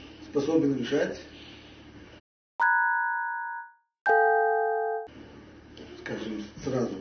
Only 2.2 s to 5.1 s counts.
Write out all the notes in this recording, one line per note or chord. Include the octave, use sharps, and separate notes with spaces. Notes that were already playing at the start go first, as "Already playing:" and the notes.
A#5 B5 F#6 G#6
A4 F5 G5 G#5 G6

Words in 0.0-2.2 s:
способен решать,